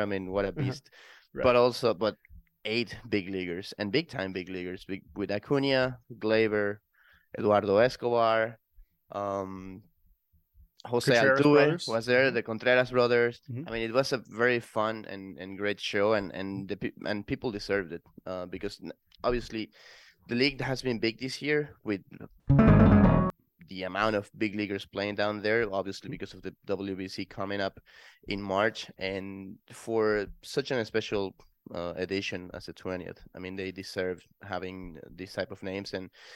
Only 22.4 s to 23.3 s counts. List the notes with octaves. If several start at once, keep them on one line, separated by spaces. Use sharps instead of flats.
C#3
A3
G#1 G#3
A3
F#2
G#3
E1 F#3